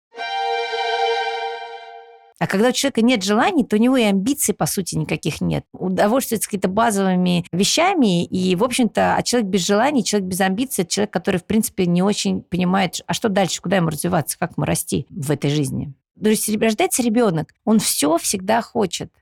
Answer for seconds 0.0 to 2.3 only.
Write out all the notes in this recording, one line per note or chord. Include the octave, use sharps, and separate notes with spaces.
A#4 F5 G5